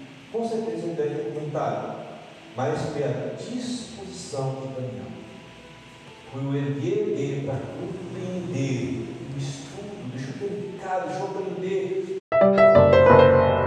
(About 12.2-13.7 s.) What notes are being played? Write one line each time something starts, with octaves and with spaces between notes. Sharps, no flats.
E5
G3 D5
E5
F#1 D5
C5
F#1 B4
C5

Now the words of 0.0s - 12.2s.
Com certeza ele deve ter comentado, mas foi a disposição de Daniel. Foi o erguer dele para compreender o estudo verificar, deixa eu aprender,